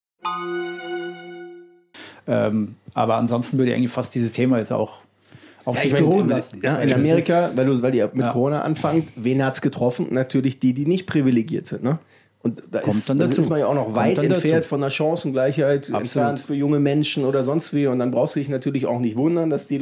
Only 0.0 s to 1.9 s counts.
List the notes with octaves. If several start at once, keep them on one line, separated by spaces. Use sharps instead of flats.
F3 F#5 A5 C6 D#6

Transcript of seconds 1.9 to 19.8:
Ähm, aber ansonsten würde ich eigentlich fast dieses Thema jetzt auch auf Ja, sich ich meine, beruhen lassen. ja, in Das Amerika, ist- weil, du, weil die mit Ja. Corona anfangt, wen hat's getroffen? Natürlich die, die nicht privilegiert sind. Ne? Und da Kommt ist, dann dazu. ist man ja auch noch Kommt weit entfernt dazu. von der Chancengleichheit entfernt für junge Menschen oder sonst wie. Und dann brauchst du dich natürlich auch nicht wundern, dass die Mhm.